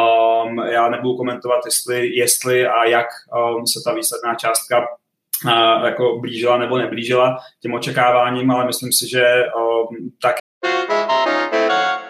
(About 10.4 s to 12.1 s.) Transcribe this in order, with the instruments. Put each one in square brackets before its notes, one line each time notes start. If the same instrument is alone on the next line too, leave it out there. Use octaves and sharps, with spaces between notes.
[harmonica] F4 F#4 C5
G#3 E5 B5
E5 A#5 C6
C#4 D#4 F4
A3 C4 E4
C#5 F5 F#5